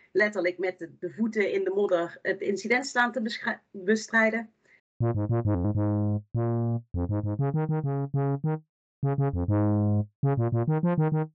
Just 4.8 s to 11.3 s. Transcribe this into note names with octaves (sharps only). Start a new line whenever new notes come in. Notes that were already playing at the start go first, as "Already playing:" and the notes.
A#2
G#2
A#2
G#2
F2
G#2
G#2
A#2
F2
G#2
G#2
C#3
D#3
D#3
C#3
C#3
D#3
C#3
C#3
F2
G#2
C#3
A#2
A#2
D#3
F3
D#3
D#3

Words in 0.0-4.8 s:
letterlijk met de voeten in de modder het incident staan te bestrijden.